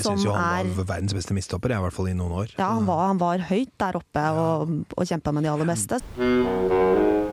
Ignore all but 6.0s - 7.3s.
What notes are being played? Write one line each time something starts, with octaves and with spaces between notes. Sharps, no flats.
B2
F#2
F#2
G#2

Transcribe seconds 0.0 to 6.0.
syns jo han var verdens beste midtstopper, i hvert fall i noen år. Ja, han var, han var høyt der oppe ja. og, og kjempa med de aller beste.